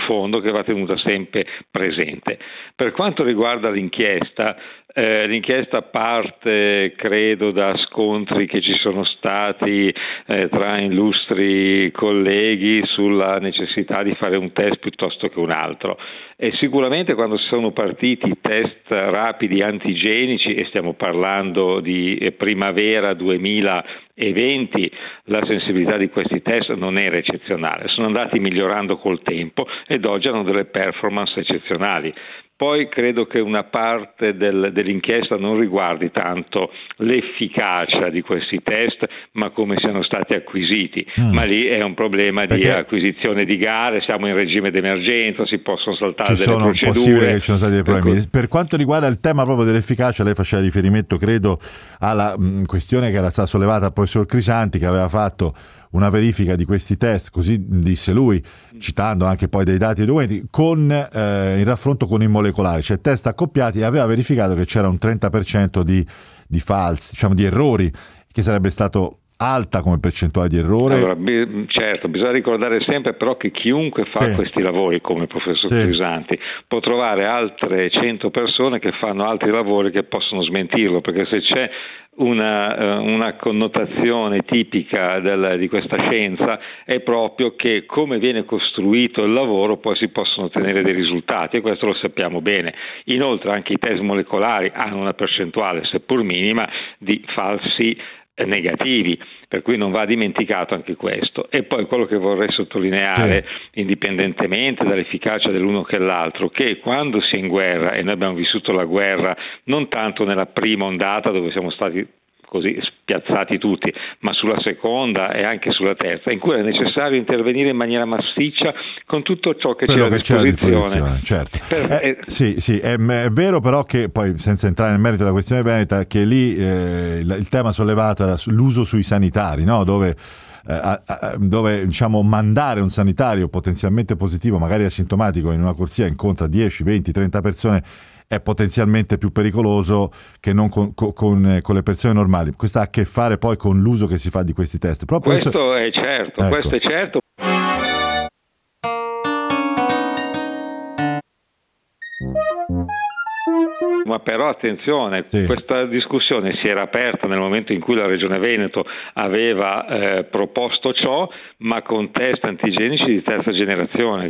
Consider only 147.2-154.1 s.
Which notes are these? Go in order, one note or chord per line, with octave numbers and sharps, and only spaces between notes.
F#3 C4 D4 F#4 G#4
D#2 D5 F#5 A6
A#3
D4
C#4
B3
D#4
A#5
D#4
D3
A#6
C2
D#5
F4
F2
G#5
F6
A5
E4
D#5
F4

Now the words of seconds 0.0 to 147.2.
fondo che va tenuta sempre presente. Per quanto riguarda l'inchiesta, Eh, l'inchiesta parte, credo, da scontri che ci sono stati eh, tra illustri colleghi sulla necessità di fare un test piuttosto che un altro. E sicuramente quando sono partiti test rapidi antigenici, e stiamo parlando di eh, primavera 2020, la sensibilità di questi test non era eccezionale, sono andati migliorando col tempo ed oggi hanno delle performance eccezionali. Poi credo che una parte del, dell'inchiesta non riguardi tanto l'efficacia di questi test, ma come siano stati acquisiti. Mm. Ma lì è un problema Perché di acquisizione di gare, siamo in regime d'emergenza, si possono saltare ci delle sono procedure. ci sono stati dei problemi. Per, per quanto riguarda il tema proprio dell'efficacia, lei faceva riferimento, credo, alla mh, mm, questione che era stata sollevata dal professor Crisanti, che aveva fatto una verifica di questi test, così disse lui, citando anche poi dei dati e documenti, con, eh, in raffronto con i molecolari, cioè test accoppiati, e aveva verificato che c'era un 30% di, di falsi, diciamo di errori, che sarebbe stato alta come percentuale di errore. Allora, certo, bisogna ricordare sempre però che chiunque fa sì. questi lavori come professor sì. Crisanti può trovare altre 100 persone che fanno altri lavori che possono smentirlo, perché se c'è una, eh, una, connotazione tipica del, di questa scienza è proprio che come viene costruito il lavoro poi si possono ottenere dei risultati e questo lo sappiamo bene. Inoltre anche i test molecolari hanno una percentuale, seppur minima, di falsi negativi, per cui non va dimenticato anche questo. E poi quello che vorrei sottolineare, sì. indipendentemente dall'efficacia dell'uno che dell'altro, che quando si è in guerra, e noi abbiamo vissuto la guerra non tanto nella prima ondata dove siamo stati così spiazzati tutti, ma sulla seconda e anche sulla terza, in cui è necessario intervenire in maniera massiccia con tutto ciò che Quello c'è a disposizione. disposizione. Certo. Per, eh, sì, sì è, è, vero però che poi, senza entrare nel merito della questione veneta, che lì eh, il, il, tema sollevato era l'uso sui sanitari, no? dove eh, dove diciamo, mandare un sanitario potenzialmente positivo, magari asintomatico, in una corsia incontra 10, 20, 30 persone è potenzialmente più pericoloso che non con, con, eh, con, le persone normali. Questo ha a che fare poi con l'uso che si fa di questi test. Però questo, questo è certo, ecco. questo è certo,